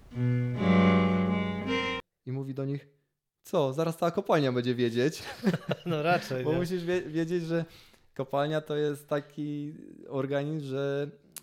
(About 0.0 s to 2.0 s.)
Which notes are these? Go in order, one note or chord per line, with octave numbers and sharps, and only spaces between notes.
B2
G2 F#3 G#3
G#3
C4 A#4